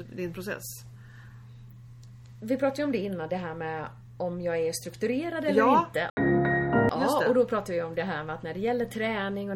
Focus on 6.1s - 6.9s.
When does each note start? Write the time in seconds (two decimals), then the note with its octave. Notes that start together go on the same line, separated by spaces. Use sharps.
6.17 C#2 C#3 F3 A#6
6.45 A#6
6.73 A2 G3 A#3 F6